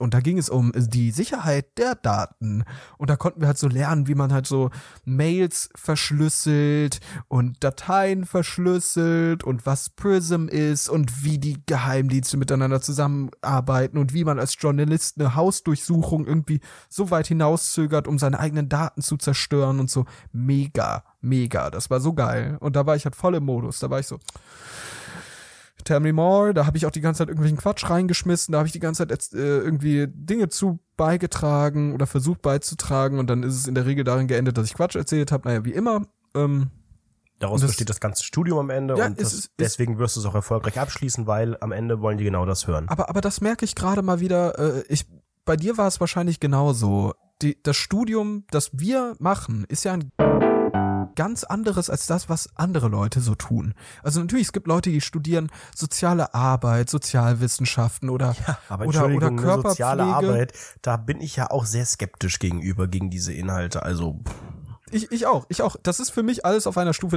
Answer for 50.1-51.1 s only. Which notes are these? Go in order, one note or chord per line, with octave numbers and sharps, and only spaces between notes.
C#2 D#3 A3 D#4 D5
A3 B3 E4 G4
G2 F#5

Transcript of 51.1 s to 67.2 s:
ganz anderes als das, was andere Leute so tun. Also natürlich, es gibt Leute, die studieren soziale Arbeit, Sozialwissenschaften oder, ja, aber oder, oder eine Körperpflege. soziale Arbeit, da bin ich ja auch sehr skeptisch gegenüber, gegen diese Inhalte. Also ich, ich auch, ich auch. Das ist für mich alles auf einer Stufe.